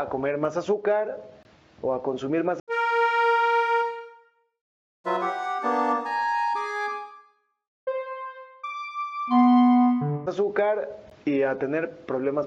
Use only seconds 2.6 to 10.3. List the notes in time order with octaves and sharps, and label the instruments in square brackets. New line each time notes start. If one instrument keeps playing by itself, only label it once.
[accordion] A#4
[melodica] F#3 F4 B4 E5
G4 F#5
A#3 B3 D4 A5
G#5 A#5
G#4 G#5 D6
[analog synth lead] C5
D6
[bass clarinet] B3 [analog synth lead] C6
[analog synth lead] D3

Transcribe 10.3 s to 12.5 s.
azúcar y a tener problemas